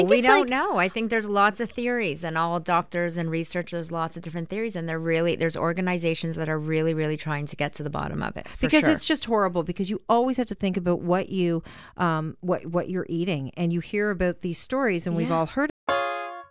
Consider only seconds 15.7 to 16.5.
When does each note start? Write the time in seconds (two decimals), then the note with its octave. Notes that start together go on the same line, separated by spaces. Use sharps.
15.89 F4 G#4 C#5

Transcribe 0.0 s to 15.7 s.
Think we don't like, know. I think there's lots of theories, and all doctors and researchers, lots of different theories, and they're really there's organizations that are really, really trying to get to the bottom of it. because sure. it's just horrible because you always have to think about what you um what what you're eating and you hear about these stories and we've all heard